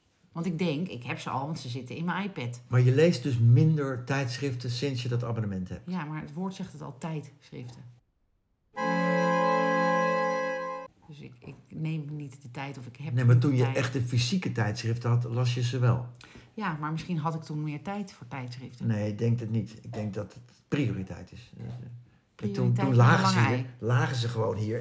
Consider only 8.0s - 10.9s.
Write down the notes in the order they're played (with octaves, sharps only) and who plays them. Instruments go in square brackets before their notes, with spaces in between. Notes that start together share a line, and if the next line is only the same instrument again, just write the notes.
[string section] F3 A3 C#4 [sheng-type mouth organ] C5 G#5 B5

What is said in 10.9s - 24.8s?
Dus ik, ik neem niet de tijd of ik heb Nee, maar toen je tijd. echte fysieke tijdschriften had, las je ze wel. Ja, maar misschien had ik toen meer tijd voor tijdschriften. Nee, ik denk het niet. Ik denk dat het prioriteit is. Toen, toen lagen, ze hier, lagen ze gewoon hier.